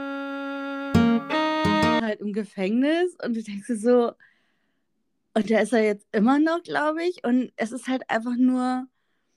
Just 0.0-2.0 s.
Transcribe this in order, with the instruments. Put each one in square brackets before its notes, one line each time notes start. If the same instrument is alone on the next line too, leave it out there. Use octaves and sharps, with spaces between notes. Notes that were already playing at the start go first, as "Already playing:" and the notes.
Already playing: [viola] C#4
[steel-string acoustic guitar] A#3
[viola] D#4
[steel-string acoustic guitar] G#3
A#3